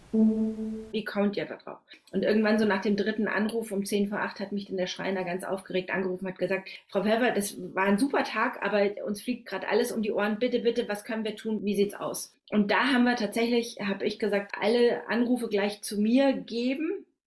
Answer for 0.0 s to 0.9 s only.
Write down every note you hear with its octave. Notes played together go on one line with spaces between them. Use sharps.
A3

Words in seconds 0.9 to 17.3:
Wie kommt ihr da drauf? Und irgendwann so nach dem dritten Anruf um 10 vor 8 hat mich dann der Schreiner ganz aufgeregt angerufen, hat gesagt, Frau Pfeffer, das war ein super Tag, aber uns fliegt gerade alles um die Ohren. Bitte, bitte, was können wir tun? Wie sieht's aus? Und da haben wir tatsächlich, habe ich gesagt, alle Anrufe gleich zu mir geben